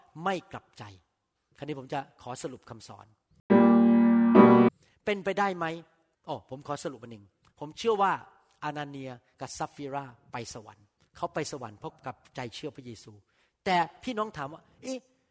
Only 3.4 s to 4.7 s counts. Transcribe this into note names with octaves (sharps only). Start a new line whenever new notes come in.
A#2 G3 A#3
B2 G3 A#3